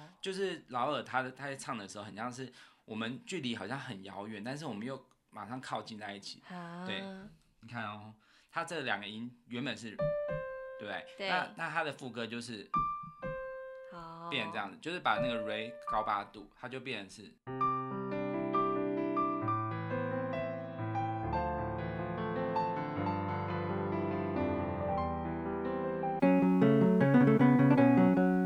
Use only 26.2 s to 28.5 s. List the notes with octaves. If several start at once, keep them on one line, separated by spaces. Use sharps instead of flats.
F#3 C#4
F#3
C#3 A3
F#3
C#3 C#4
B3
C#3
A3
C#3 B3
C#3
D4
B2 C#4
F#3
F#3